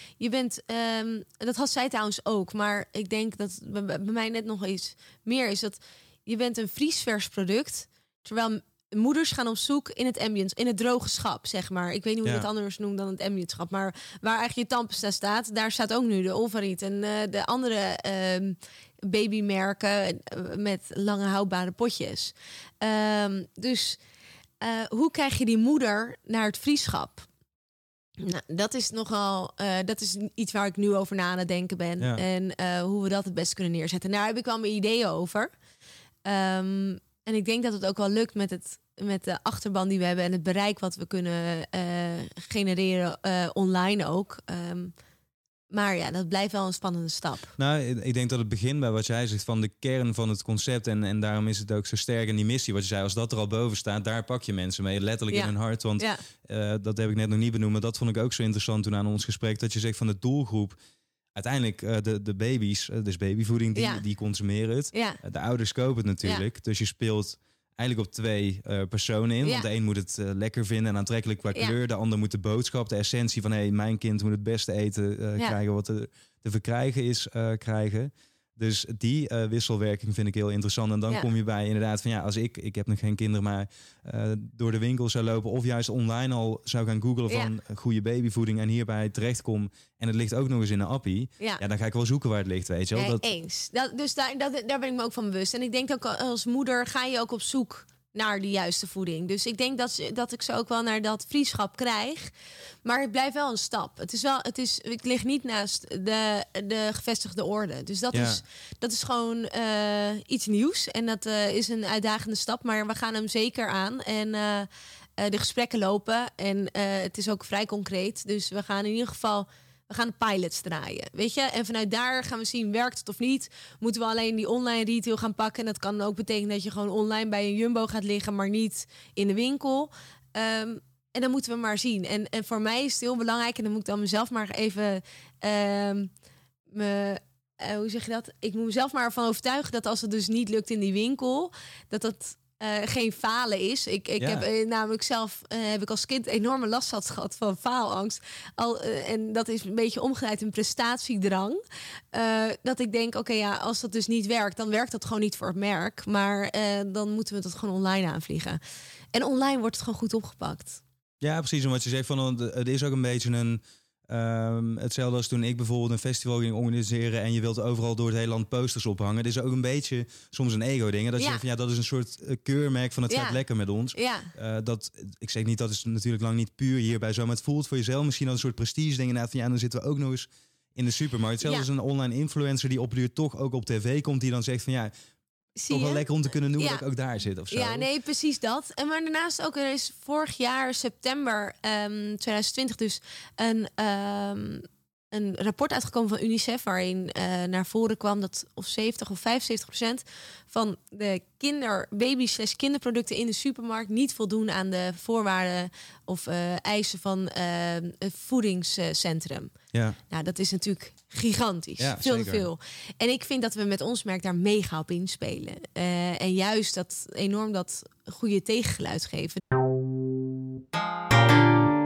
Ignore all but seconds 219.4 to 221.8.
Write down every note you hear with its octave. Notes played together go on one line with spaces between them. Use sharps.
C3
F3 G#3
A#2 C#3 G4 A#4
D3 A#3 D5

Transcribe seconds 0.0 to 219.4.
je bent, ehm, dat had zij trouwens ook. Maar ik denk dat bij, bij mij net nog iets meer is dat je bent een vriesvers product. Terwijl moeders gaan op zoek in het ambient, in het droge schap, zeg maar. Ik weet niet hoe je Ja. het anders noemt dan het ambient schap, maar waar eigenlijk je tandpasta staat, daar staat ook nu de Olvariet en eh, de andere ehm, babymerken eh, met lange houdbare potjes. Ehm, dus eh, hoe krijg je die moeder naar het vriendschap? Nou, dat is nogal, dat is iets waar ik nu over na aan het denken ben. Ja. En hoe we dat het best kunnen neerzetten. Daar heb ik wel mijn ideeën over. Ehm, en ik denk dat het ook wel lukt met, het, met de achterban die we hebben en het bereik wat we kunnen eh, genereren eh, online ook. Ehm, maar ja, dat blijft wel een spannende stap. Nou, ik- denk dat het begint bij wat jij zegt van de kern van het concept. En, en daarom is het ook zo sterk. En die missie, wat je zei, als dat er al boven staat, daar pak je mensen mee. Letterlijk Ja. in hun hart. Want Ja, eh, dat heb ik net nog niet benoemd. Maar dat vond ik ook zo interessant toen aan ons gesprek. Dat je zegt van de doelgroep. Uiteindelijk, eh, de, de baby's, eh, dus babyvoeding, die, Ja. die consumeren het. ja, Eh, De ouders kopen het natuurlijk. Dus je speelt eigenlijk op twee personen in. Want de een moet het lekker vinden en aantrekkelijk qua kleur. De ander moet de boodschap, de essentie van... hé, hey, mijn kind moet het beste eten krijgen wat te, te verkrijgen is, krijgen. Dus die eh, wisselwerking vind ik heel interessant. En dan Ja. kom je bij inderdaad van ja, als ik, ik heb nog geen kinderen, maar eh, door de winkel zou lopen of juist online al zou gaan googlen Ja. van goede babyvoeding en hierbij terechtkom en het ligt ook nog eens in een appie, ja. ja, dan ga ik wel zoeken waar het ligt, weet je wel. Dat, eens. Dat, dus daar, dat, daar ben ik me ook van bewust. En ik denk ook als moeder ga je ook op zoek naar de juiste voeding. Dus ik denk dat, ze, dat ik ze ook wel naar dat vriendschap krijg. Maar het blijft wel een stap. Het is wel, het is, ik lig niet naast de, de gevestigde orde. Dus dat, Ja. is, dat is gewoon eh, iets nieuws. En dat eh, is een uitdagende stap. Maar we gaan hem zeker aan. En eh, de gesprekken lopen. En het is ook vrij concreet. Dus we gaan in ieder geval we gaan de pilots draaien. Weet je? En vanuit daar gaan we zien, werkt het of niet? Moeten we alleen die online retail gaan pakken? En dat kan ook betekenen dat je gewoon online bij een Jumbo gaat liggen, maar niet in de winkel. Ehm, en dan moeten we maar zien. En, en voor mij is het heel belangrijk, en dan moet ik dan mezelf maar even. ehm, me, eh, hoe zeg je dat? Ik moet mezelf maar ervan overtuigen dat als het dus niet lukt in die winkel, dat dat eh, geen falen is. Ik, ik Ja. heb eh, namelijk zelf eh, heb ik als kind enorme last had gehad van faalangst. Al, en dat is een beetje omgeleid in prestatiedrang. Dat ik denk, oké, ja, als dat dus niet werkt, dan werkt dat gewoon niet voor het merk. Maar dan moeten we dat gewoon online aanvliegen. En online wordt het gewoon goed opgepakt. Ja, precies. En wat je zegt, van, het is ook een beetje een... ehm, hetzelfde als toen ik bijvoorbeeld een festival ging organiseren... en je wilt overal door het hele land posters ophangen. Het is ook een beetje soms een ego-ding. Dat je Ja. van, ja, dat is een soort eh, keurmerk van het Ja. gaat lekker met ons. Ja, Eh, dat, ik zeg niet, dat is natuurlijk lang niet puur hierbij zo... maar het voelt voor jezelf misschien als een soort prestige ding. Inderdaad, van ja, dan zitten we ook nog eens in de supermarkt. Hetzelfde Ja. als een online influencer die op de duur toch ook op tv komt... die dan zegt van ja, zie toch wel je? lekker om te kunnen noemen Ja. dat ik ook daar zit of zo. Ja, nee, precies dat. En maar daarnaast ook, er is vorig jaar september ehm 2020 dus een, ehm, een rapport uitgekomen van UNICEF... waarin eh, naar voren kwam dat of 70 of 75 procent van de kinder, baby slash kinderproducten in de supermarkt... niet voldoen aan de voorwaarden of eh, eisen van ehm, het voedingscentrum. Ja. Nou, dat is natuurlijk gigantisch. Ja, veel te veel. En ik vind dat we met ons merk daar mega op inspelen. Eh, en juist dat enorm dat goede tegengeluid geven.